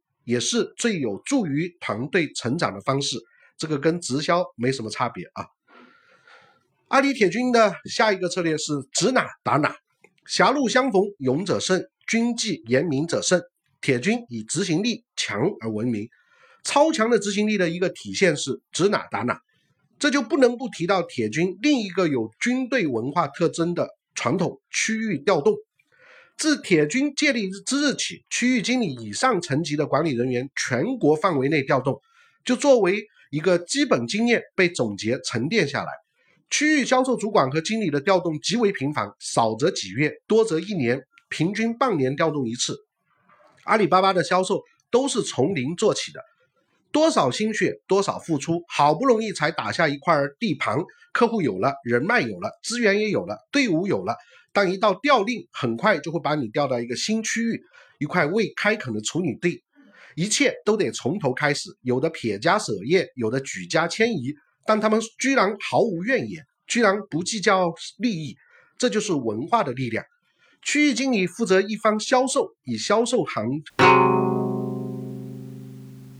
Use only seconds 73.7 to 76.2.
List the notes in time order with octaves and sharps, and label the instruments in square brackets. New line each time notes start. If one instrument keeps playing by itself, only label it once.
[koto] C3 F#3 G#3